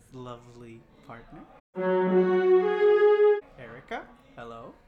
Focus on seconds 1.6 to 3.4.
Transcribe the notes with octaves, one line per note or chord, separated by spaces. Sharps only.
F#3
F#4
G#4